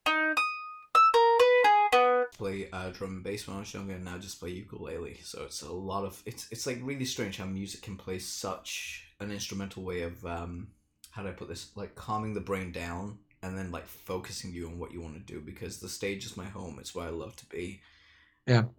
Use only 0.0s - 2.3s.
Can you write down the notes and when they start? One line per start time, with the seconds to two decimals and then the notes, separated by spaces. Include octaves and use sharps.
0.06 D#4
0.37 D#6
0.95 E6
1.14 A#4
1.40 B4
1.64 G#4
1.92 B3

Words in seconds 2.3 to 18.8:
to play uh, drum and bass when I was younger, and now I just play ukulele. So it's a lot of it's it's like really strange how music can play such an instrumental way of um, how do I put this? Like calming the brain down and then like focusing you on what you want to do. Because the stage is my home. It's where I love to be. Yeah.